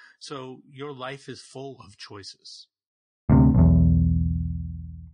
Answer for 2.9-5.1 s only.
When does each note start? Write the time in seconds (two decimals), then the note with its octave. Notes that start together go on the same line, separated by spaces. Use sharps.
3.30 D2 C3
3.55 B1 E2